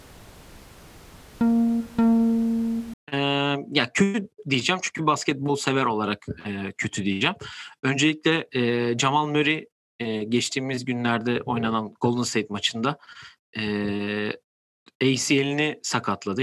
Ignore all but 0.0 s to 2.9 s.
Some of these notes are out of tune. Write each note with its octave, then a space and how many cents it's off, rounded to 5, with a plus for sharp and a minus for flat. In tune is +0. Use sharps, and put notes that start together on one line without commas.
A#3 -10
A#3 -35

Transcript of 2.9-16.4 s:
ee, ya kötü diyeceğim çünkü basketbol sever olarak e, kötü diyeceğim. Öncelikle e, Jamal Murray e, geçtiğimiz günlerde oynanan Golden State maçında e, ACL'ini sakatladı.